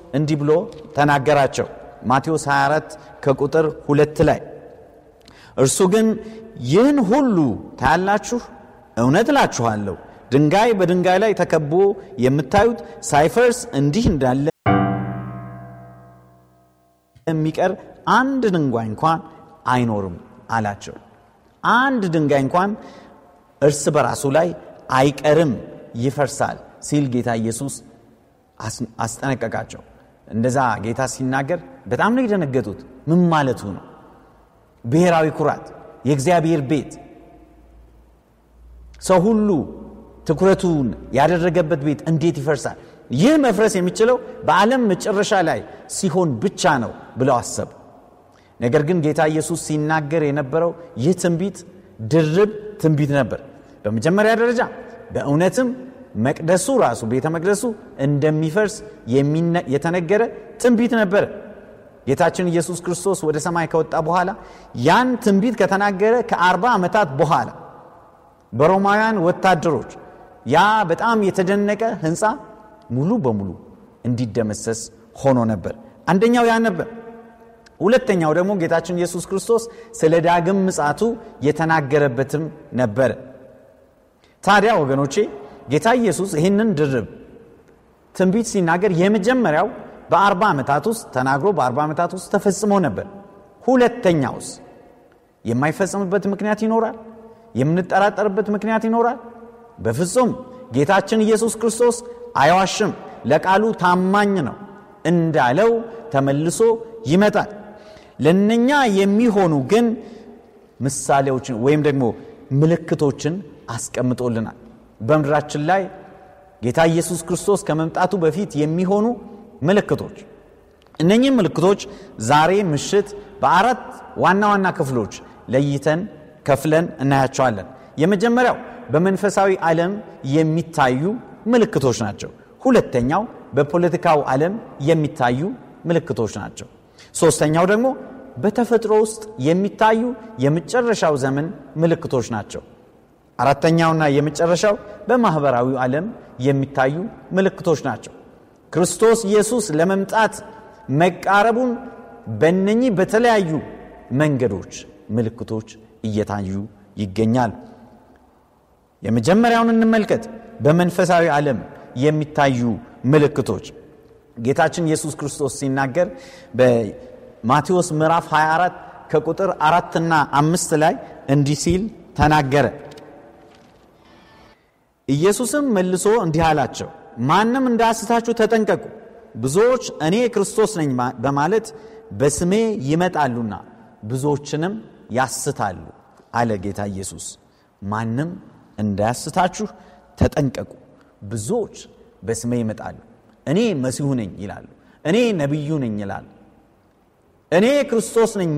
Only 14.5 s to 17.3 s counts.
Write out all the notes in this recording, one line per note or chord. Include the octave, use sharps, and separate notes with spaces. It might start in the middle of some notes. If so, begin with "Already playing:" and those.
B1 G2 G4 F5 F#5 D6